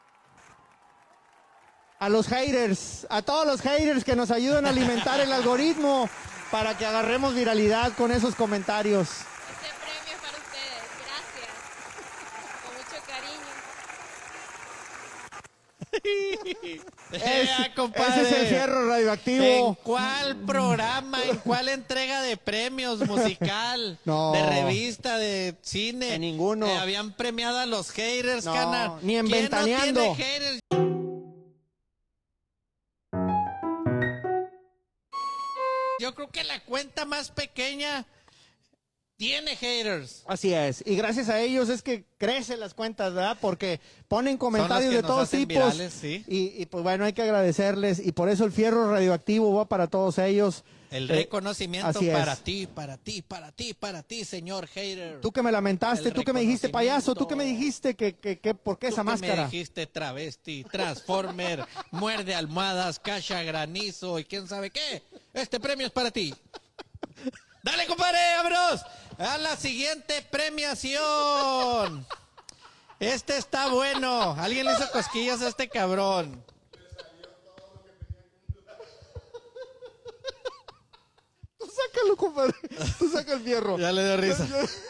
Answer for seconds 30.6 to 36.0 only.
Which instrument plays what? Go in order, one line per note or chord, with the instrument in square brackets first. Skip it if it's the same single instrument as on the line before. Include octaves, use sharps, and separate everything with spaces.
[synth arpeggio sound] D#3 E3 C4 F#4 G4
[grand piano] F#2
G#5
G5
E4
B2
A#6
F#4
[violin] C#6
C5